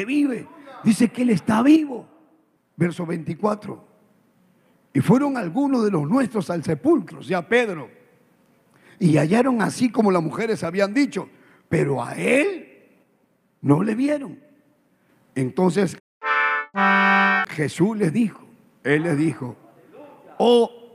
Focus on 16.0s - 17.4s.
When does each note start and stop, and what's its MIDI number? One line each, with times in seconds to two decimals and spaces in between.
16.24 16.57 60
16.24 16.57 62
16.24 16.57 69
16.77 17.37 55
16.77 17.42 66
16.77 17.42 69
16.77 17.42 79